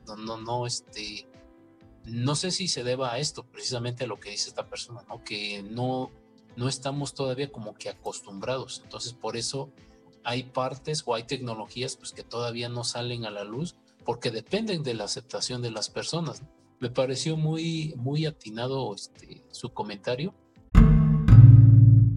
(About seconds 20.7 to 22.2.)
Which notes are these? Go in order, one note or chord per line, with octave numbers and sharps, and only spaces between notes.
D#3 A3
A1 C3